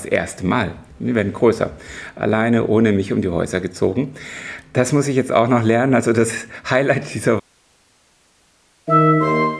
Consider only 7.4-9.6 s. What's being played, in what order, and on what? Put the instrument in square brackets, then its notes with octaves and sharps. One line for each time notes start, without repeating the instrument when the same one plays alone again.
[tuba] D#3 [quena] E5
[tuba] D#2 [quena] C6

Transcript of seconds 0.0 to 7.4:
erste Mal. Die werden größer. Alleine, ohne mich um die Häuser gezogen. Das muss ich jetzt auch noch lernen. Also das Highlight dieser